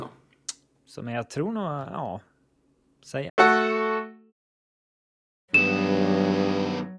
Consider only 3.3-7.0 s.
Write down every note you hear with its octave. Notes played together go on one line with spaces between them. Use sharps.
A3 F#4 A4 F#5
G2 D#3 F#3 B3 E7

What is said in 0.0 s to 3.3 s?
ja. Så men jag tror nog, ja, säg